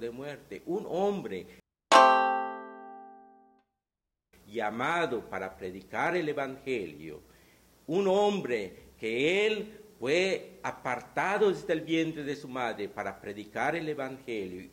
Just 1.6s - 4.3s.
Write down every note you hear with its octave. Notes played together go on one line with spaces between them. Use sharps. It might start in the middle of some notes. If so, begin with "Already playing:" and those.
A3 C4 G4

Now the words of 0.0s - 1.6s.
de muerte? Un hombre